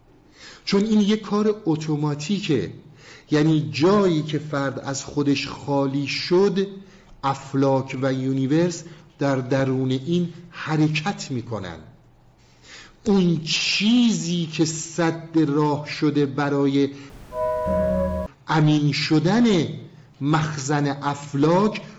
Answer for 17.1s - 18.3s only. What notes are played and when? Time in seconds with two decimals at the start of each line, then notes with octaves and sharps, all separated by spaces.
17.33 B4 D#5
17.66 D#1 F#3 C#5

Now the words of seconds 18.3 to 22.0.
امین شدن مخزن افلاک